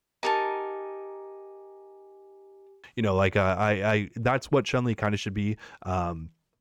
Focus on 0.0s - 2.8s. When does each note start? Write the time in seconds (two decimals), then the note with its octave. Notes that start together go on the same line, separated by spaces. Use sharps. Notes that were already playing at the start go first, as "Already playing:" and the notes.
0.23 D#4 G4 A#4 G#5 A5